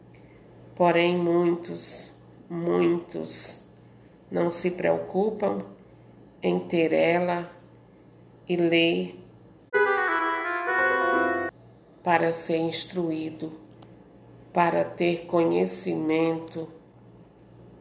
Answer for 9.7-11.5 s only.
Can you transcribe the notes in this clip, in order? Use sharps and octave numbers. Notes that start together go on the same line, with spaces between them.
G#4 B4
G4
F#4
E4
E4
F4
F#4 B4
C5
B4
F4
E4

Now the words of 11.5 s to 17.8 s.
para ser instruído, para ter conhecimento.